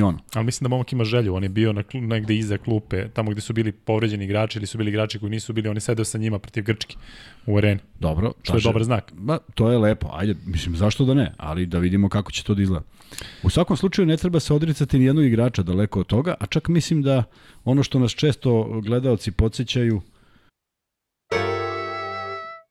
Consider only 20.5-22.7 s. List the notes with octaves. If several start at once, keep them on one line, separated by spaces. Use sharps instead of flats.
G2 F4 G4 A4 A#4 C#5 E5 F#5